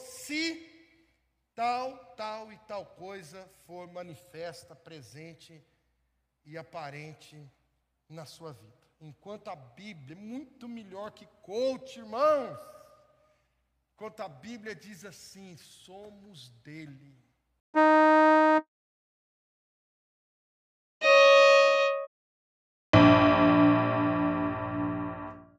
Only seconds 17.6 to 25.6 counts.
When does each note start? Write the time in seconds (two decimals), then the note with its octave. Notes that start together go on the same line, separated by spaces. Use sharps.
17.75 D#4
21.03 C#5 D#5
22.93 A#1 G2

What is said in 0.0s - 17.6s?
se tal, tal e tal coisa for manifesta, presente e aparente na sua vida. Enquanto a Bíblia é muito melhor que coach, irmãos. Enquanto a Bíblia diz assim: somos dele,